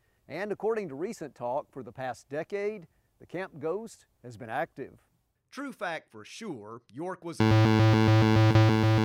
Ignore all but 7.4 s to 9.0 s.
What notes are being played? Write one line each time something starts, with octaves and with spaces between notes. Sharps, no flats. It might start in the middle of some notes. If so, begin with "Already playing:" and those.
Already playing: A2
A2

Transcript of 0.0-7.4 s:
And according to recent talk, for the past decade, the Camp Ghost has been active. True fact for sure, York was